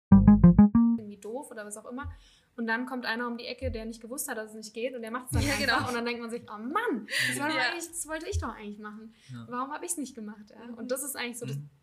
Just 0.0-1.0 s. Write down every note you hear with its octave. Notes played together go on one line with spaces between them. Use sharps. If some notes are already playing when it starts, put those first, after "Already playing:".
G#1 G#2 G3
G#3
F3
G#3
A#3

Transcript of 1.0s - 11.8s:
irgendwie doof oder was auch immer. Und dann kommt einer um die Ecke, der nicht gewusst hat, dass es nicht geht und der macht es dann ja, einfach. Genau. Und dann denkt man sich, oh Mann, das, ja. das wollte ich doch eigentlich machen. Ja. Warum habe ich es nicht gemacht? Ja? Und das ist eigentlich so das mhm.